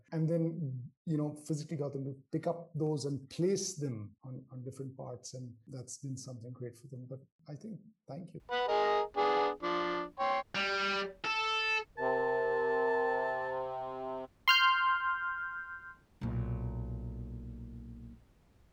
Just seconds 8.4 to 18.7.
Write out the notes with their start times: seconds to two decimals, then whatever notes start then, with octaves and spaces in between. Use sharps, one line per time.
8.52 B4 F#5
8.68 G#4 A#4 D#5
9.17 B3 D4 G#4
9.63 F3 D4
10.19 C#5 G5 C6
10.55 G3
11.25 A4
11.98 C3 A#4 A5
14.48 C6 F6 G6
16.21 B1 A#2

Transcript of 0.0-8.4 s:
And then, you know, physically got them to pick up those and place them on, on different parts. And that's been something great for them. But I think, thank you.